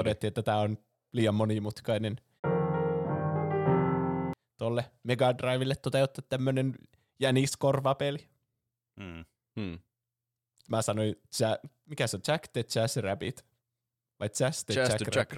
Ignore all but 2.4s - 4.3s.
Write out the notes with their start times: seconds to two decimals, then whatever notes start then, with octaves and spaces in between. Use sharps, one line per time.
2.44 F2 D#3 A#4
2.74 A#4
3.05 G2 D#3
3.35 G#4
3.50 G4
3.66 F2 C3 D#3